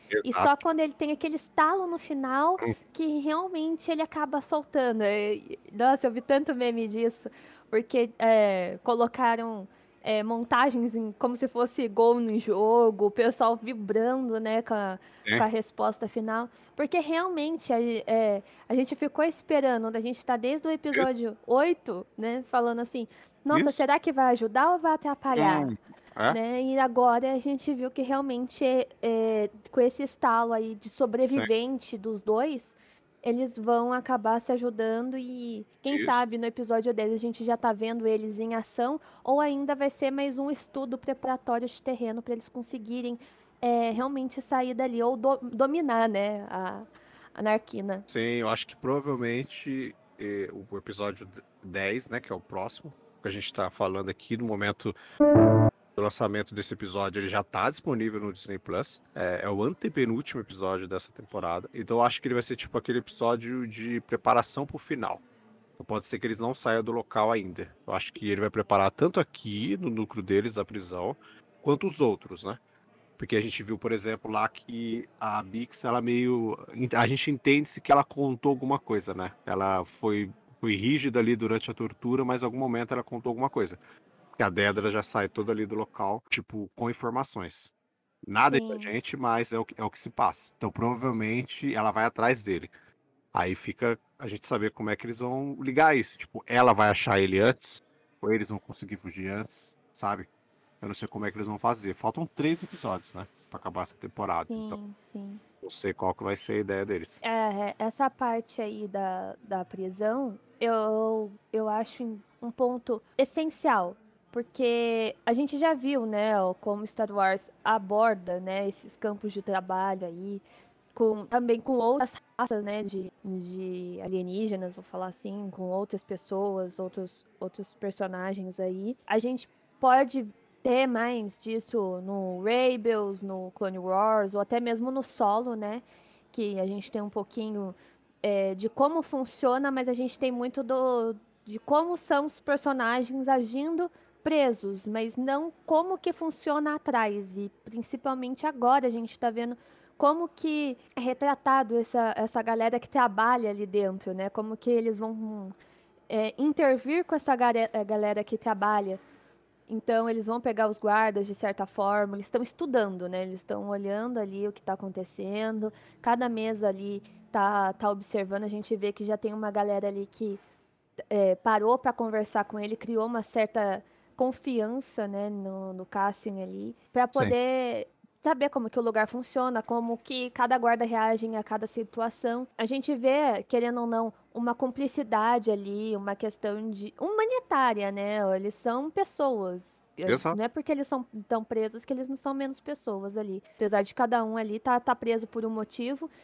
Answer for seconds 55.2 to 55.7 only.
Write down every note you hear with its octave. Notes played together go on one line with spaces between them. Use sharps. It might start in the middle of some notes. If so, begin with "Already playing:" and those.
Already playing: D4
A2